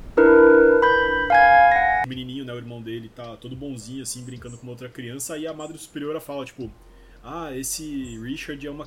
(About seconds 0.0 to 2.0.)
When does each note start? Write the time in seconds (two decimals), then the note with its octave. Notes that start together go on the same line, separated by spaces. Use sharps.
0.17 D4 E4 A#4 B4
0.82 B5 G6
1.30 F5 G#5 G#6
1.72 F#5 A#6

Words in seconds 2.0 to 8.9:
o menininho, né, o irmão dele, tá todo bonzinho, assim, brincando com uma outra criança. Aí a madre superiora fala, tipo, Ah, esse Richard é uma